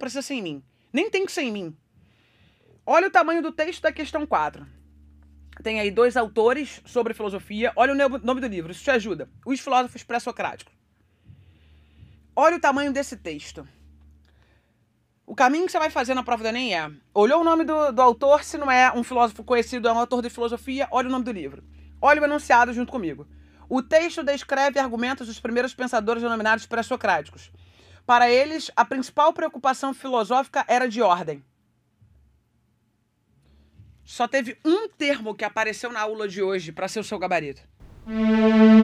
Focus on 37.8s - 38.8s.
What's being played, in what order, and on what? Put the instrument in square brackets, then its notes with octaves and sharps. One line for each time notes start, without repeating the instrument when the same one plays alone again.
[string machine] A3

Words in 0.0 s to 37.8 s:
precisa ser em mim. Nem tem que ser em mim. Olha o tamanho do texto da questão 4. Tem aí dois autores sobre filosofia. Olha o nome do livro, isso te ajuda. Os filósofos pré-socráticos. Olha o tamanho desse texto. O caminho que você vai fazer na prova do Enem é: olhou o nome do, do autor, se não é um filósofo conhecido, é um autor de filosofia, olha o nome do livro. Olha o enunciado junto comigo. O texto descreve argumentos dos primeiros pensadores denominados pré-socráticos. Para eles, a principal preocupação filosófica era de ordem. Só teve um termo que apareceu na aula de hoje para ser o seu gabarito.